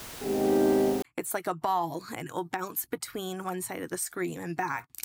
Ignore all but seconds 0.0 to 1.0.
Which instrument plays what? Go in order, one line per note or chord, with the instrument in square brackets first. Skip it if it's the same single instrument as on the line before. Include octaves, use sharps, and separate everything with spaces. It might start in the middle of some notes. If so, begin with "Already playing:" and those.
[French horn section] D#2 C3 G#3 B3 D#4 G4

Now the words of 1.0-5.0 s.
It's like a ball and it will bounce between one side of the screen and back.